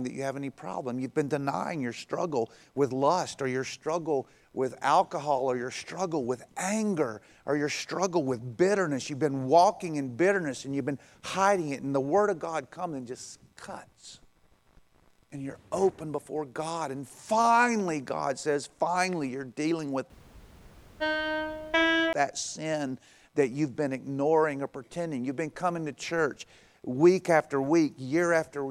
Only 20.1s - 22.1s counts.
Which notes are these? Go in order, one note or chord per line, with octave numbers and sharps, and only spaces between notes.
D#4
E4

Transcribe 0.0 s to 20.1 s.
that you have any problem. You've been denying your struggle with lust or your struggle with alcohol or your struggle with anger or your struggle with bitterness. You've been walking in bitterness and you've been hiding it. And the Word of God comes and just cuts. And you're open before God. And finally, God says, finally, you're dealing with